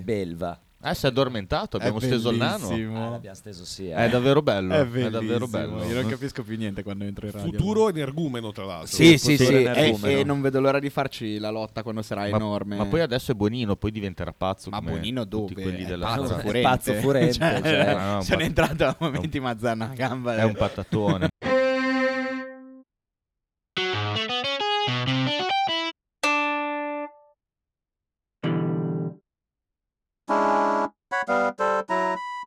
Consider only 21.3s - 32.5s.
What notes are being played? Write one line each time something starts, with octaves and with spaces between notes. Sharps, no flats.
C4
F#3
G#2
A3
B3
C#4
G#4
B2
C3
D4
F#4
G5
E4
D4
B2 D3 E3 G3
G#3 C#4 D4 E4
C#5 F#5 B5
G3 B3 F5
G3 A4 C5
F#3 E4 A#5
B5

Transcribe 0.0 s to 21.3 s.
belva. Eh, si è addormentato, abbiamo È steso il nano. Eh, l'abbiamo steso sì. eh. È davvero bello. È, È, davvero bello. Io non capisco più niente quando entro in radio. Futuro energumeno, tra l'altro. Sì, sì, sì. E, e non vedo l'ora di farci la lotta quando sarà Ma, enorme. ma poi adesso è buonino, poi diventerà pazzo. Ma tutti dove? quelli È della pazzo furente. pazzo furente, Cioè, cioè. No, no, sono pa- entrato a momenti mazzana a gamba. È un patatone.